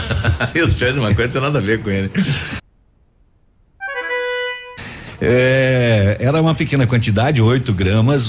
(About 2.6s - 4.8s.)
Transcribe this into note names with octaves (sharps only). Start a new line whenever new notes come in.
G5
C#5
B4
E4
B4